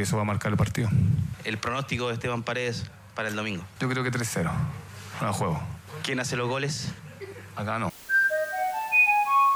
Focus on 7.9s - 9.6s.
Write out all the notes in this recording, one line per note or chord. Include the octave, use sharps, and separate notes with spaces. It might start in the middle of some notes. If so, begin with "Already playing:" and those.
G6
D#5
F#5
A5
D#7
G#5
C#6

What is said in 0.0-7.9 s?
eso va a marcar el partido. El pronóstico de Esteban Paredes para el domingo. Yo creo que 3-0. No juego. ¿Quién hace los goles? Acá no,